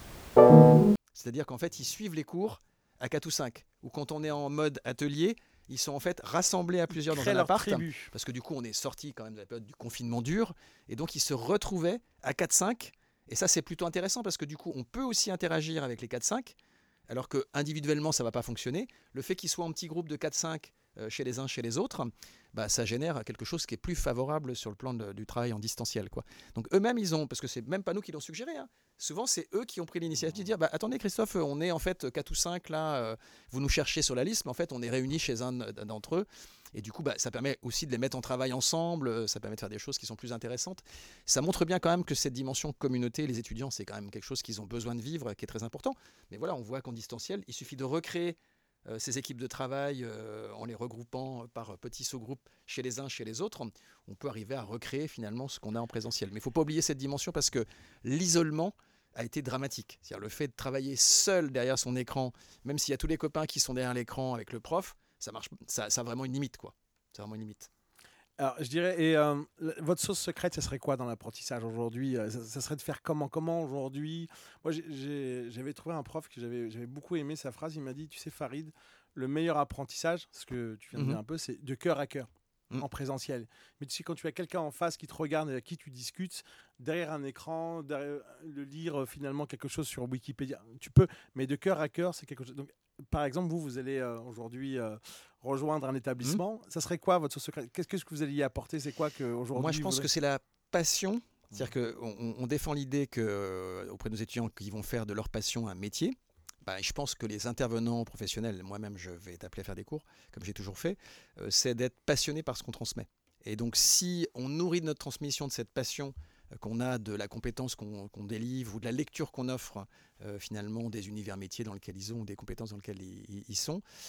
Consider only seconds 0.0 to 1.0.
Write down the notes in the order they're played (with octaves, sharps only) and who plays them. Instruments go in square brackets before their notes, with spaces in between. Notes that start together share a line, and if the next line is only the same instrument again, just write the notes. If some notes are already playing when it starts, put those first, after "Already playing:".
[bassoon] B2 [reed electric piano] A4 D5
[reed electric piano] D#3 A#3
G#3